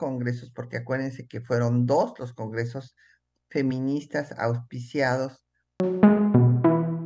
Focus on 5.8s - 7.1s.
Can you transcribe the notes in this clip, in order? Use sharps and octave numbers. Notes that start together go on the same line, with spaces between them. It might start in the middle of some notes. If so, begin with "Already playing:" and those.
Already playing: F#3
G#3
B2
E3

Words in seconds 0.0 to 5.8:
congresos, porque acuérdense que fueron dos los congresos feministas auspiciados